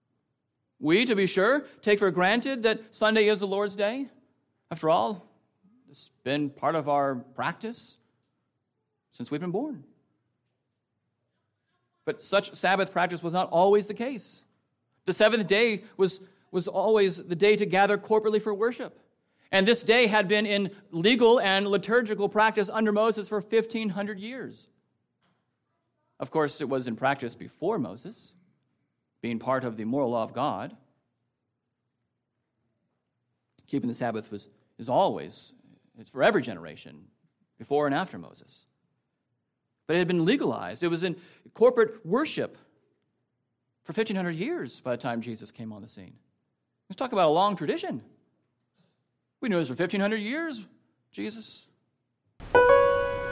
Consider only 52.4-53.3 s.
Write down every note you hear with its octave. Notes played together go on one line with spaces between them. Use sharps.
B4
C#5